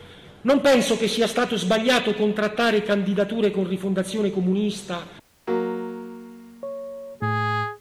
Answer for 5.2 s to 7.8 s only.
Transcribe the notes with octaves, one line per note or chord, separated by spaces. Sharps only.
F#3 A#3
C#5
A2 G#4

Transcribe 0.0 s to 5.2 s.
Non penso che sia stato sbagliato contrattare candidature con rifondazione comunista